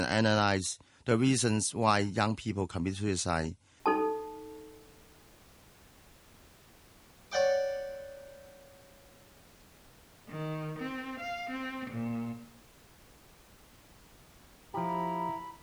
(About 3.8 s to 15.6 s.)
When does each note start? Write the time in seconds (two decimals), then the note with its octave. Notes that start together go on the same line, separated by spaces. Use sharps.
3.86 D#4 A4 A5
7.32 C#5 D5 F#5 G5 D6
10.29 D#3
10.79 C4
11.20 F5
11.50 C4
11.91 A#2
14.74 F3 E4 G4 A#5 B5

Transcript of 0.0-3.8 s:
analyze the reasons why young people commit suicide